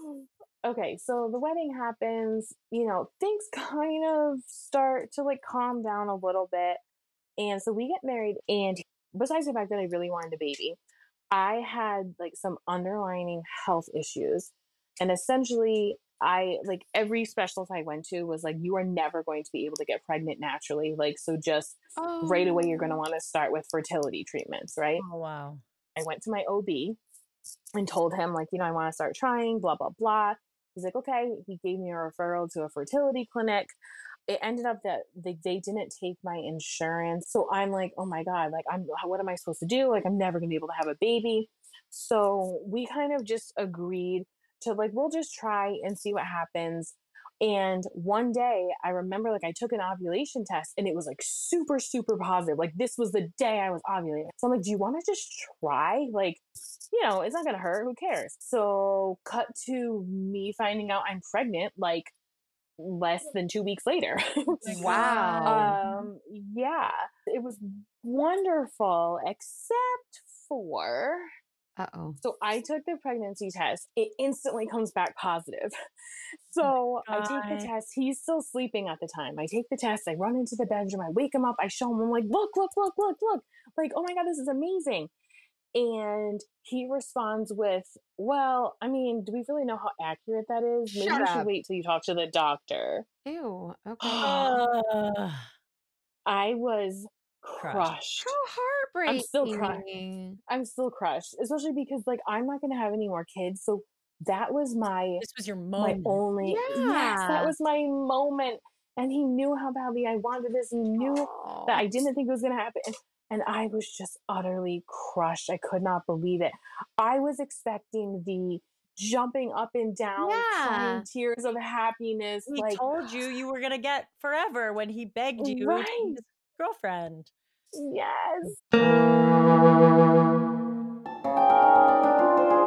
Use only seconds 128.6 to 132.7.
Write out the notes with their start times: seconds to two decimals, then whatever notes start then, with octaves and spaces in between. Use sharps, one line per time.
128.73 E3 A#3
131.06 A5
131.24 C#3
131.37 G5
131.50 A#4
131.62 D#4
131.75 C#3
131.88 D5
132.03 D4
132.19 F4
132.37 C5
132.50 G#4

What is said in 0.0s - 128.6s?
Okay, so the wedding happens, you know, things kind of start to like calm down a little bit. And so we get married, and besides the fact that I really wanted a baby, I had like some underlining health issues. And essentially, I like every specialist I went to was like, you are never going to be able to get pregnant naturally. Like, so just oh. right away, you're going to oh. want to start with fertility treatments, right? Oh, wow. I went to my OB and told him, like, you know, I want to start trying, blah, blah, blah. He's like, okay. He gave me a referral to a fertility clinic. It ended up that they, they didn't take my insurance. So I'm like, oh my God, like, I'm, what am I supposed to do? Like, I'm never going to be able to have a baby. So we kind of just agreed to like, we'll just try and see what happens. And one day I remember like I took an ovulation test and it was like super, super positive. Like this was the day I was ovulating. So I'm like, do you want to just try? Like, you know, it's not going to hurt. Who cares? So cut to me finding out I'm pregnant like less than two weeks later. wow. Um, yeah, it was wonderful, except for uh oh. So I took the pregnancy test. It instantly comes back positive. So oh I take the test. He's still sleeping at the time. I take the test. I run into the bedroom. I wake him up. I show him. I'm like, look, look, look, look, look. Like, oh my God, this is amazing. And he responds with, well, I mean, do we really know how accurate that is? Maybe Shut we should wait till you talk to the doctor. Ew. Okay. I was crushed. How heartbreaking. I'm still crushed. I'm still crushed, especially because like I'm not going to have any more kids. So that was my this was your moment. My only yeah. yes, that was my moment. And he knew how badly I wanted this. He knew oh. that I didn't think it was going to happen. And I was just utterly crushed. I could not believe it. I was expecting the jumping up and down, yeah. tears of happiness. He like, told you you were going to get forever when he begged you right. Girlfriend. Yes.